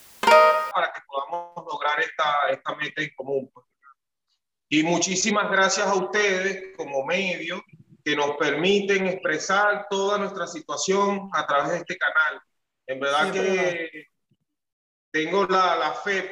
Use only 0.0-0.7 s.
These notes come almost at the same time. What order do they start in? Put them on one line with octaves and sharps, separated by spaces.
C5 A#4 D#5